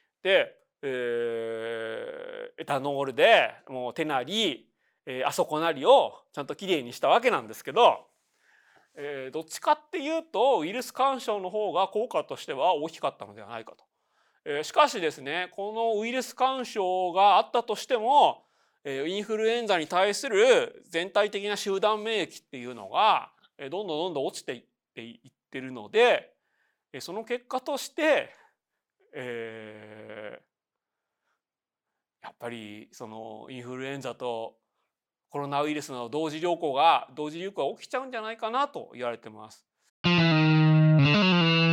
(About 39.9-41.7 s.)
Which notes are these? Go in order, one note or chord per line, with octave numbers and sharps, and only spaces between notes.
F3
E3
D#3
C#3
D3
G#3
F#3
F3
E3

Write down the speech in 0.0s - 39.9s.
で、エタノールでもう手なりえー、あそこなりをちゃんときれいにしたわけなんですけど、えー、どっちかっていうとウイルス干渉の方が効果としては大きかったのではないかと。えー、しかしですねこのウイルス干渉があったとしても、えー、インフルエンザに対する全体的な集団免疫っていうのが、えー、どんどんどんどん落ちていっていってるので、えー、その結果として、えー、やっぱりそのインフルエンザとコロナウイルスの同時流行が同時流行が起きちゃうんじゃないかなと言われてます。